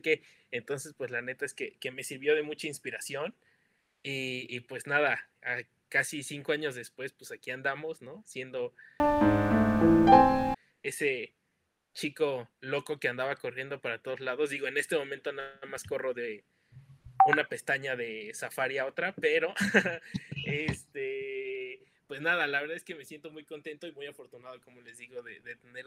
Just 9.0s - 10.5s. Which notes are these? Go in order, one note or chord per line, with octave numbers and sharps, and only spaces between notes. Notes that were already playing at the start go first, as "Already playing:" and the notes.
Already playing: D4 A5
G#2
A3
E3
G5
C4 G#5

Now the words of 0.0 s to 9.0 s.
qué. Entonces, pues la neta es que, que me sirvió de mucha inspiración y, pues nada, casi cinco años después, pues aquí andamos, ¿no? Siendo